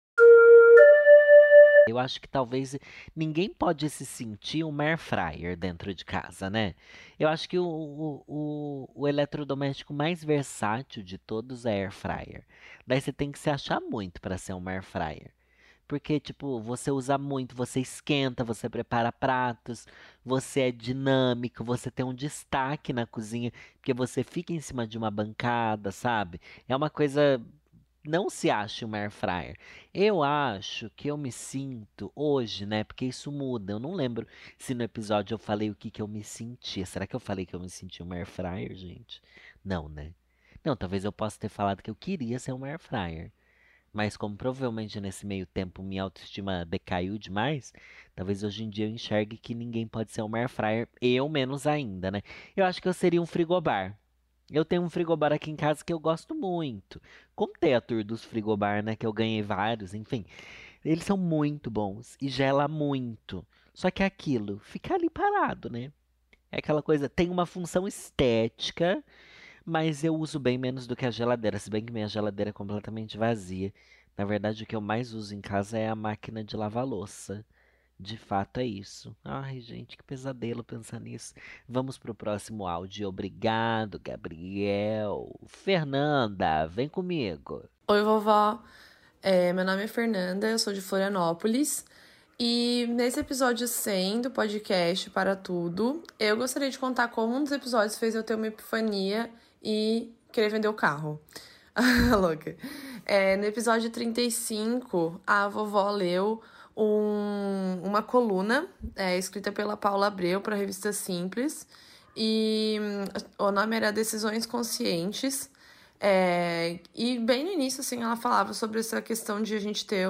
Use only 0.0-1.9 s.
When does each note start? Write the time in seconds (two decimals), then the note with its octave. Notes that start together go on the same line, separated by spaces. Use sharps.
0.19 A#4
0.77 D5